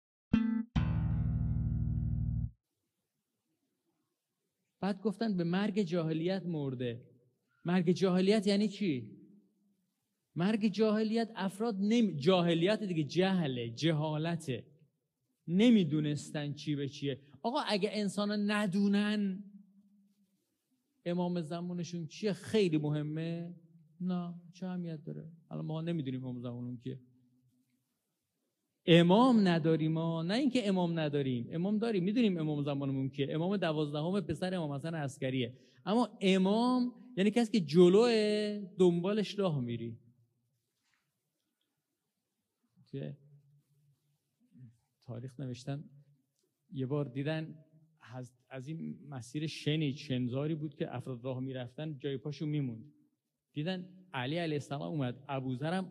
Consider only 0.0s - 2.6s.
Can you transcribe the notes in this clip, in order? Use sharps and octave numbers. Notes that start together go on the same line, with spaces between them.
A3 B3
A#1 D#2 G#2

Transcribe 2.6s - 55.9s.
بعد گفتن به مرگ جاهلیت مرده. مرگ جاهلیت یعنی چی؟ مرگ جاهلیت افراد نمی... جاهلیت دیگه جهله جهالته. نمی‌دونستن چی به چیه. آقا اگه انسان ندونن امام زمانشون چیه؟ خیلی مهمه. نه چه اهمیت داره؟ الان ما نمی‌دونیم امام زمانون کیه. امام نداریم ما. نه اینکه امام نداریم. امام داریم. می‌دونیم امام زمانمون کیه. امام دوازدهم پسر امام حسن عسکریه. اما امام یعنی کسی که جلو دنبالش راه میری. تاریخ نوشتن یه بار دیدن از این مسیر شنی چنزاری بود که افراد راه می‌رفتن جای پاشو میموند. دیدن علی علیه السلام اومد ابوذرم